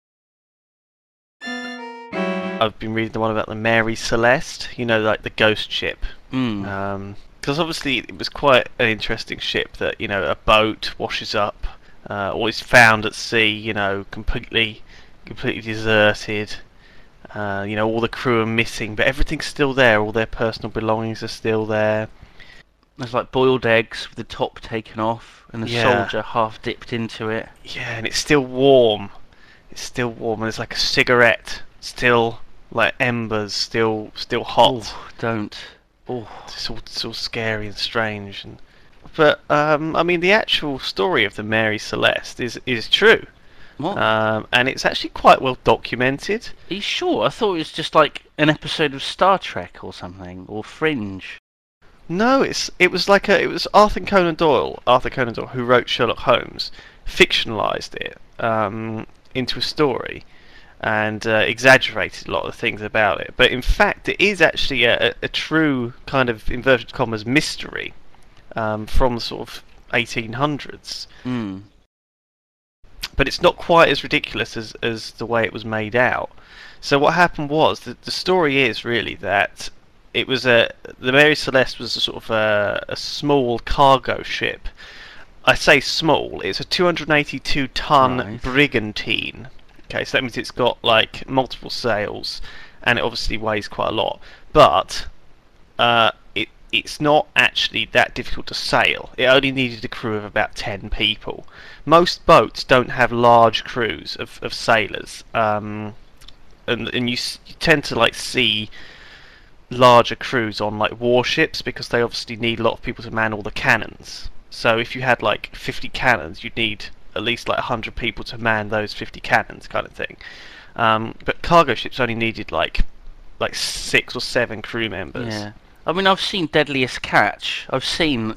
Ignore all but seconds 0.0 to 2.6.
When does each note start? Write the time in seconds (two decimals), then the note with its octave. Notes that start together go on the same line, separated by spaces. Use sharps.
1.41 B3 F5 F6 A6
1.79 A#4
2.11 F#3 G3 E4 F#4 G4 C#5